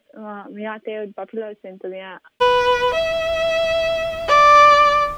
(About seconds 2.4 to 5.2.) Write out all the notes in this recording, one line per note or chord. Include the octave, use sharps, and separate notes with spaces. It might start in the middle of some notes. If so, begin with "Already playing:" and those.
Already playing: B4
E5
D5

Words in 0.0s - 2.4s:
အာမရတဲ့ဘာဖြစ်လို့လဲဆိုရင်သမီးက